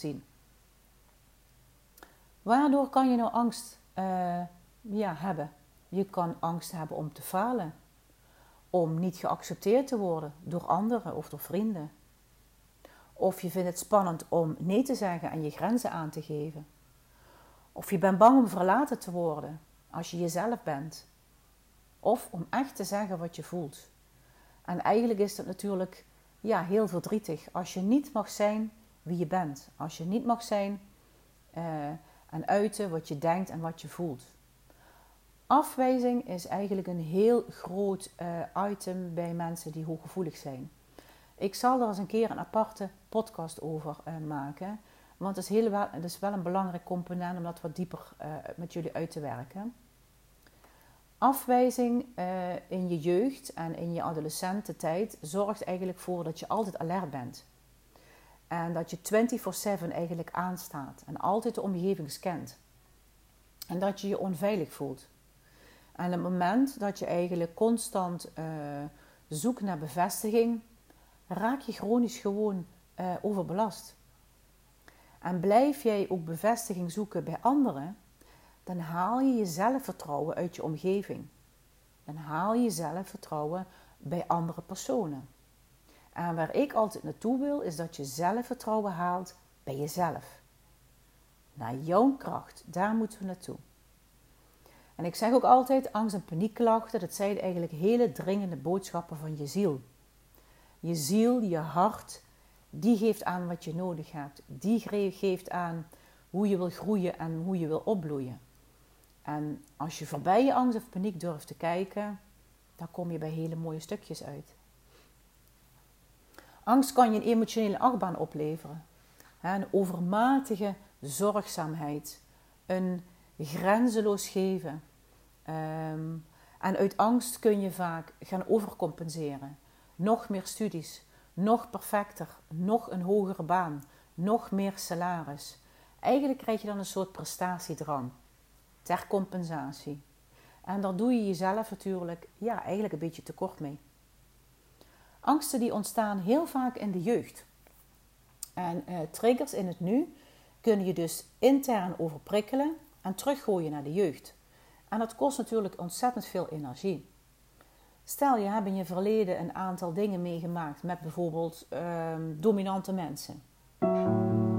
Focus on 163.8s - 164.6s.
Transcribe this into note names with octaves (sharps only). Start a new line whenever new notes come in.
F#3 E5
A2
A2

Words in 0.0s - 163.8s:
zien. Waardoor kan je nou angst uh, ja, hebben? Je kan angst hebben om te falen, om niet geaccepteerd te worden door anderen of door vrienden. Of je vindt het spannend om nee te zeggen en je grenzen aan te geven. Of je bent bang om verlaten te worden als je jezelf bent. Of om echt te zeggen wat je voelt. En eigenlijk is dat natuurlijk ja, heel verdrietig als je niet mag zijn wie je bent. Als je niet mag zijn uh, en uiten wat je denkt en wat je voelt. Afwijzing is eigenlijk een heel groot uh, item bij mensen die hooggevoelig zijn. Ik zal er eens een keer een aparte podcast over uh, maken. Want het is, heel wel, het is wel een belangrijk component om dat wat dieper met jullie uit te werken. Afwijzing uh, in je jeugd en in je adolescententijd zorgt eigenlijk voor dat je altijd alert bent. En dat je 24/7 eigenlijk aanstaat en altijd de omgeving scant. En dat je je onveilig voelt. En het moment dat je eigenlijk constant uh, zoekt naar bevestiging, raak je chronisch gewoon uh, overbelast. En blijf jij ook bevestiging zoeken bij anderen, dan haal je je zelfvertrouwen uit je omgeving. Dan haal je zelfvertrouwen bij andere personen. En waar ik altijd naartoe wil, is dat je zelfvertrouwen haalt bij jezelf. Naar jouw kracht, daar moeten we naartoe. En ik zeg ook altijd, angst- en paniekklachten, dat zijn eigenlijk hele dringende boodschappen van je ziel. Je ziel, je hart, die geeft aan wat je nodig hebt. Die geeft aan hoe je wil groeien en hoe je wil opbloeien. En als je voorbij je angst of paniek durft te kijken, dan kom je bij hele mooie stukjes uit. Angst kan je een emotionele achtbaan opleveren. Een overmatige zorgzaamheid. Een grenzeloos geven. Ehm, en uit angst kun je vaak gaan overcompenseren. Nog meer studies, nog perfecter, nog een hogere baan, nog meer salaris. Eigenlijk krijg je dan een soort prestatiedrang ter compensatie. En daar doe je jezelf natuurlijk ja, eigenlijk een beetje tekort mee. Angsten die ontstaan heel vaak in de jeugd. En uh, triggers in het nu kunnen je dus intern overprikkelen en teruggooien naar de jeugd. En dat kost natuurlijk ontzettend veel energie. Stel je hebt in je verleden een aantal dingen meegemaakt met bijvoorbeeld ehm, dominante mensen.